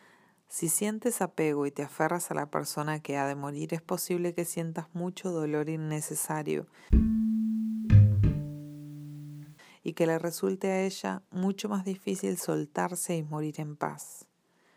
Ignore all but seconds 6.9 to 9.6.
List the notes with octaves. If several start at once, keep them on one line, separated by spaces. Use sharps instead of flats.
A3
G#2
D3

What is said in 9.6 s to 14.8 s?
y que le resulte a ella mucho más difícil soltarse y morir en paz.